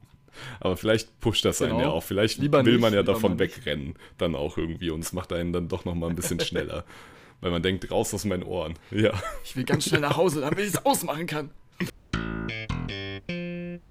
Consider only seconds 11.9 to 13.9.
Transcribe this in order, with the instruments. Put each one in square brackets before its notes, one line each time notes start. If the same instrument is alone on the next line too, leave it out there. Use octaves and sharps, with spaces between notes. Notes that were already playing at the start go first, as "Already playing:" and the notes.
[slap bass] A1
A2
E1
G2
F3